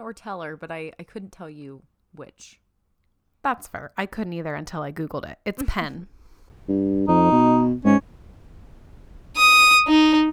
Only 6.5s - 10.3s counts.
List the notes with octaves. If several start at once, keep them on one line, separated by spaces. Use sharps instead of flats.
G2
F2 D#4
B2
G#2 C#4
D#6
D#4